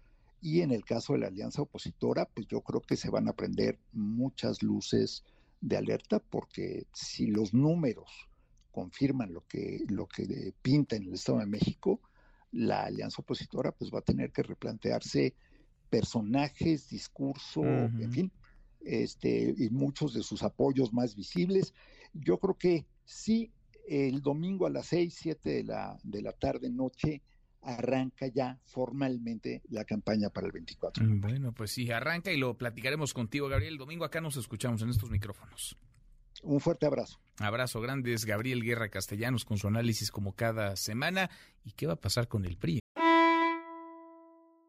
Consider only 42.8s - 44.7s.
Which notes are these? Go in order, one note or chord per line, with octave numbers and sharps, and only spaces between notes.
E4